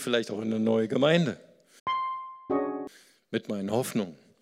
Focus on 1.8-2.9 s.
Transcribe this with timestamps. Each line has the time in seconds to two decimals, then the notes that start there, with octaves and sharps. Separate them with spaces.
1.87 C6
2.50 C#4 D4 F#4 G#4 D#5 C#6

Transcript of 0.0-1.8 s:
vielleicht auch in eine neue Gemeinde